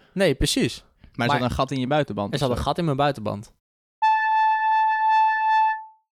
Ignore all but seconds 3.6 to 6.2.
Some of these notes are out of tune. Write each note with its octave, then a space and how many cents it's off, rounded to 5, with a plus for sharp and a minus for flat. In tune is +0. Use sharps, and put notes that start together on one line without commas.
A5 -10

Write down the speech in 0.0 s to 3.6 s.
Nee, precies. Maar er Maar- zat een gat in je buitenband. Er zat een gat in mijn buitenband.